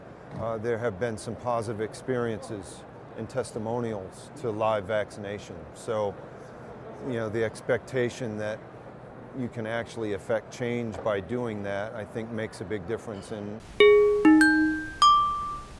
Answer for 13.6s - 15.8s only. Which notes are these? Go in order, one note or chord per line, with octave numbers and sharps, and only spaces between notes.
G#4
D#4
G6
D6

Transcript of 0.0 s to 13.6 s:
uh, there have been some positive experiences and testimonials to live vaccination. So, you know, the expectation that you can actually affect change by doing that, I think makes a big difference in,